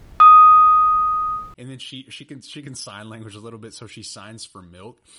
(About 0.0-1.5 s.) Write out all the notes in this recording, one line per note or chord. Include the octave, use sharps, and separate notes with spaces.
D#6